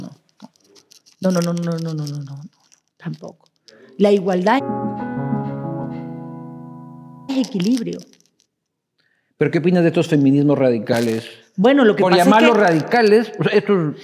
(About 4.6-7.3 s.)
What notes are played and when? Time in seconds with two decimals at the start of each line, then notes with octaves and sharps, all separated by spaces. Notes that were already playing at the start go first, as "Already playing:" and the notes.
Already playing: B2 C#4 G#4
4.69 G#3
4.84 G#3
5.00 B3
5.17 C#3
5.32 G#3
5.47 C#4
5.64 E3
5.80 B3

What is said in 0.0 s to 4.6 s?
no. No, no, no, no, no, no, no, no, tampoco. La igualdad